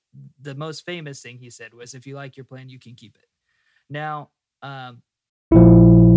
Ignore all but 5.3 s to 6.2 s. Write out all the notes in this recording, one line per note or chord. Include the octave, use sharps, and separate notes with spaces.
A#1 A#2 F3 E4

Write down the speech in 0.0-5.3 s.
the most famous thing he said was if you like your plan you can keep it. Now um,